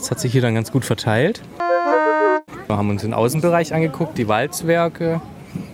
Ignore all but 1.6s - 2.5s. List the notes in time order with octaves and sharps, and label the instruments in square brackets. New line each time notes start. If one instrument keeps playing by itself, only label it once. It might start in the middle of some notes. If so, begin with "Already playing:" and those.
Already playing: [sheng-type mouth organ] F4
[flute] C5
[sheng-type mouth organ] D4
[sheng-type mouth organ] D#4 [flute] B4
[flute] A4
G#4
F#4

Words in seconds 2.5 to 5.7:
Wir haben uns den Außenbereich angeguckt, die Walzwerke.